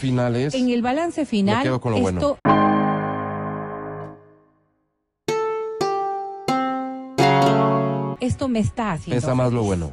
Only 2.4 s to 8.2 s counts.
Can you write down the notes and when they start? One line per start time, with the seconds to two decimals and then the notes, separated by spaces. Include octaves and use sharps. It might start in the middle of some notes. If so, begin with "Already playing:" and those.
2.45 G#1 G#3 G5 C6
5.28 A4
5.81 G4
6.48 C4
7.18 C#3 F#3 F#4 F5
7.42 A3 C#4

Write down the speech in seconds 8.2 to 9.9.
esto me está haciendo Pesa más feliz. lo bueno.